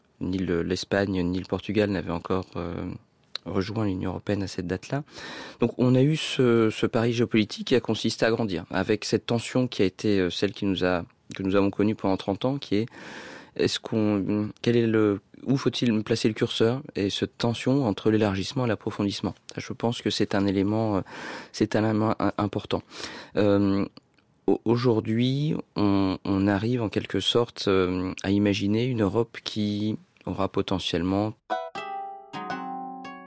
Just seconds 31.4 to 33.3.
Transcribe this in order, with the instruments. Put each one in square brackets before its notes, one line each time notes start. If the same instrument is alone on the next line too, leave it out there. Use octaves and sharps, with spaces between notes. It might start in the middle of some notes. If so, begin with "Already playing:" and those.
[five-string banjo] B4 E5 F#5
[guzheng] G4 E5 [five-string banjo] G#4
[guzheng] F#3 G#3 D#4
[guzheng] F#3 C4 [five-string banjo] F#5
[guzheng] C#5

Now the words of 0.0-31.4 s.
ni l'Espagne ni le Portugal n'avaient encore euh, rejoint l'Union européenne à cette date-là. Donc on a eu ce, ce pari géopolitique qui a consisté à grandir, avec cette tension qui a été celle qui nous a que nous avons connue pendant 30 ans, qui est est-ce qu'on quel est le où faut-il placer le curseur et cette tension entre l'élargissement et l'approfondissement? Je pense que c'est un élément c'est un élément important. Euh, Aujourd'hui, on, on, arrive en quelque sorte euh, à imaginer une Europe qui aura potentiellement